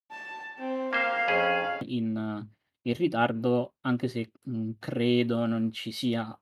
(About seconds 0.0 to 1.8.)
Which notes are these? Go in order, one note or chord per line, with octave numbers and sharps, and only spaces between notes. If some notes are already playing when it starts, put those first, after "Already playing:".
A5
C4
A#3 C5 F5
F2 C#4 G#4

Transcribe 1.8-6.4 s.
in, in ritardo, anche se mh, mm, credo non ci sia